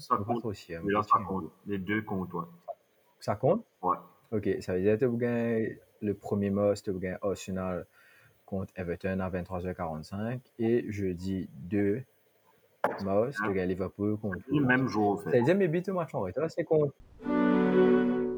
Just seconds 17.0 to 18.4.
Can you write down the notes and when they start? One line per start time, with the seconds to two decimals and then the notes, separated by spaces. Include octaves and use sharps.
17.24 D3 F#3 B3 D4
17.70 F#4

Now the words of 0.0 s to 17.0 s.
Ça compte. aussi. hein, Mais là, ça compte. Les deux comptent, ouais. Ça compte? Ouais. Ok, ça veut dire que tu gagnes le premier match, tu gagnes Arsenal contre Everton à 23h45. Et jeudi 2 match, tu gagnes Liverpool contre. Le même jour, en Ça fait. veut dire mes buts au match en retard, c'est contre.